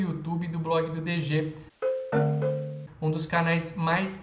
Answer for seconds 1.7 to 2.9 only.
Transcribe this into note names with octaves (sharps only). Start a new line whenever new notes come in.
A4 C5
D3 A3 C4 A#4 D5
A4 C5